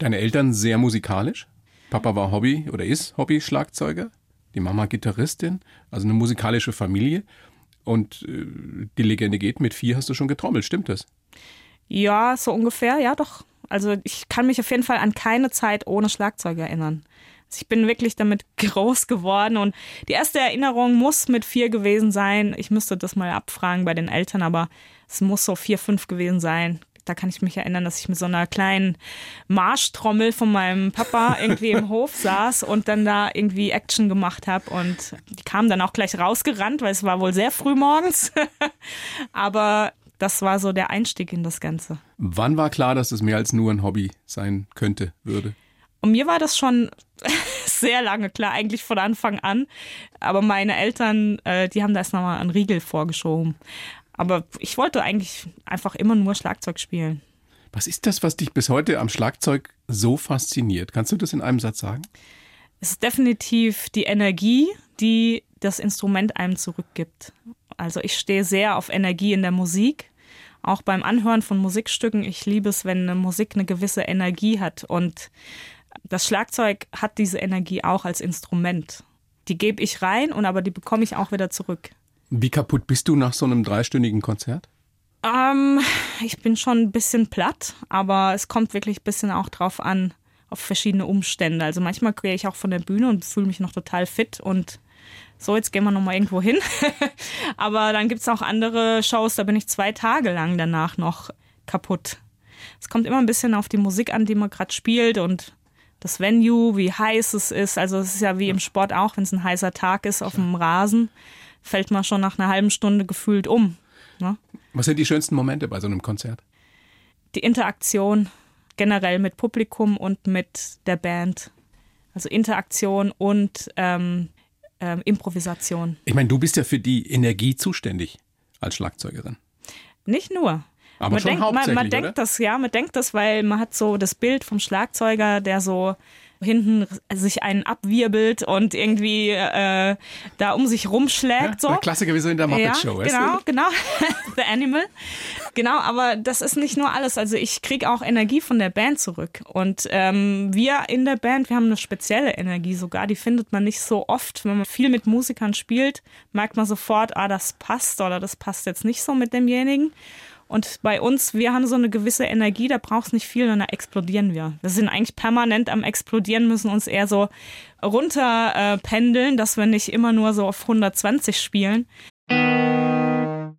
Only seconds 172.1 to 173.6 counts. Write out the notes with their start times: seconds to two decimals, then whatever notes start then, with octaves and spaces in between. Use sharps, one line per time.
172.30 D#3 B3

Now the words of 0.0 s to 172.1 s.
Deine Eltern sehr musikalisch? Papa war Hobby oder ist Hobby-Schlagzeuger, die Mama Gitarristin, also eine musikalische Familie. Und äh, die Legende geht, mit vier hast du schon getrommelt, stimmt das? Ja, so ungefähr, ja doch. Also ich kann mich auf jeden Fall an keine Zeit ohne Schlagzeug erinnern. Also ich bin wirklich damit groß geworden und die erste Erinnerung muss mit vier gewesen sein. Ich müsste das mal abfragen bei den Eltern, aber es muss so vier, fünf gewesen sein. Da kann ich mich erinnern, dass ich mit so einer kleinen Marschtrommel von meinem Papa irgendwie im Hof saß und dann da irgendwie Action gemacht habe und die kam dann auch gleich rausgerannt, weil es war wohl sehr früh morgens. aber das war so der Einstieg in das Ganze. Wann war klar, dass es mehr als nur ein Hobby sein könnte, würde? Und mir war das schon sehr lange klar, eigentlich von Anfang an. Aber meine Eltern, äh, die haben da erst nochmal einen Riegel vorgeschoben. Aber ich wollte eigentlich einfach immer nur Schlagzeug spielen. Was ist das, was dich bis heute am Schlagzeug so fasziniert? Kannst du das in einem Satz sagen? Es ist definitiv die Energie, die das Instrument einem zurückgibt. Also ich stehe sehr auf Energie in der Musik. Auch beim Anhören von Musikstücken. Ich liebe es, wenn eine Musik eine gewisse Energie hat. Und das Schlagzeug hat diese Energie auch als Instrument. Die gebe ich rein und aber die bekomme ich auch wieder zurück. Wie kaputt bist du nach so einem dreistündigen Konzert? Ähm, ich bin schon ein bisschen platt, aber es kommt wirklich ein bisschen auch drauf an, auf verschiedene Umstände. Also manchmal gehe ich auch von der Bühne und fühle mich noch total fit und so, jetzt gehen wir nochmal irgendwo hin. aber dann gibt's auch andere Shows, da bin ich zwei Tage lang danach noch kaputt. Es kommt immer ein bisschen auf die Musik an, die man gerade spielt und das Venue, wie heiß es ist. Also es ist ja wie im Sport auch, wenn es ein heißer Tag ist auf dem Rasen, fällt man schon nach einer halben Stunde gefühlt um. Ne? Was sind die schönsten Momente bei so einem Konzert? Die Interaktion generell mit Publikum und mit der Band. Also Interaktion und ähm, ähm, Improvisation. Ich meine, du bist ja für die Energie zuständig als Schlagzeugerin. Nicht nur. Aber man schon denkt, man, hauptsächlich, man oder? denkt das, ja, man denkt das, weil man hat so das Bild vom Schlagzeuger, der so hinten sich einen abwirbelt und irgendwie äh, da um sich rumschlägt. so. Der Klassiker wie so in der Muppet Ja, Show. weißt genau, du? genau. The Animal. Genau, aber das ist nicht nur alles. Also ich kriege auch Energie von der Band zurück. Und ähm, wir in der Band, wir haben eine spezielle Energie sogar. Die findet man nicht so oft. Wenn man viel mit Musikern spielt, merkt man sofort, ah, das passt oder das passt jetzt nicht so mit demjenigen. Und bei uns, wir haben so eine gewisse Energie, da braucht es nicht viel und da explodieren wir. Wir sind eigentlich permanent am Explodieren, müssen uns eher so runter äh, pendeln, dass wir nicht immer nur so auf 120 spielen,